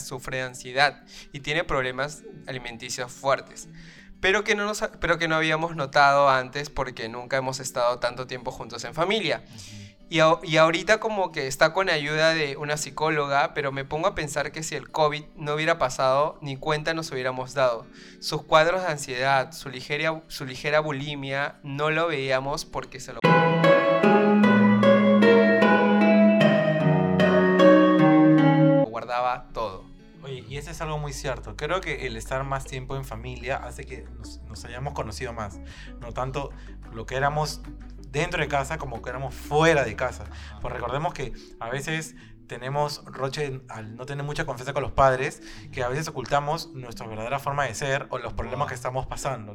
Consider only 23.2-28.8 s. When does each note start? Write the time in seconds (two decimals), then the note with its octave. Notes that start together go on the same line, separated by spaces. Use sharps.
23.24 E3 B4
23.64 E4 C#5
24.03 G#3 G#4
24.43 A#2 B4
24.83 G#3 C#5
25.22 E4 A#4
25.62 G#3 B4
26.01 E4
26.40 D#3 D#5
26.80 F#2
27.20 F#3 D#5
27.59 D#4 C#5
27.99 D#3
28.38 C#4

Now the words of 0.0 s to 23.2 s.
sufre de ansiedad y tiene problemas alimenticios fuertes, pero que no, nos, pero que no habíamos notado antes porque nunca hemos estado tanto tiempo juntos en familia. Y, y, ahorita como que está con ayuda de una psicóloga, pero me pongo a pensar que si el COVID no hubiera pasado, ni cuenta nos hubiéramos dado. Sus cuadros de ansiedad, su ligera, su ligera bulimia, no lo veíamos porque se lo